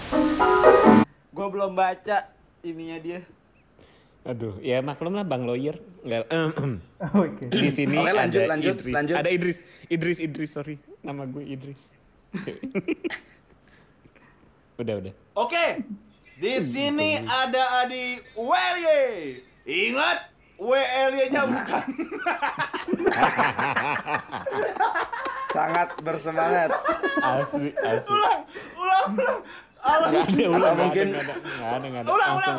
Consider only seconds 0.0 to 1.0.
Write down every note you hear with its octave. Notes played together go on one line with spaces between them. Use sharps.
C4 D4 D#4
F#4 G#4 B5 F6
G4 G#4 A#4 B4 C#5 D#5
A2 D3 G3 B3 D#4 A4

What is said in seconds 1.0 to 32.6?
gue belum baca ininya dia. Aduh, ya maklum lah Bang Lawyer. Enggak. Oke. Di sini Oke, lanjut, ada lanjut, Idris. lanjut. Ada Idris. Idris, Idris, sorry. Nama gue Idris. udah, udah. Oke. Di sini ada Adi Welye. Ingat, WLY-nya bukan. Sangat bersemangat. Asli, asli. ulang, ulang, ulang. Alah. Nggak ada, ulang. Mungkin- ada, nggak ada, nggak ada. Ulang, ulang.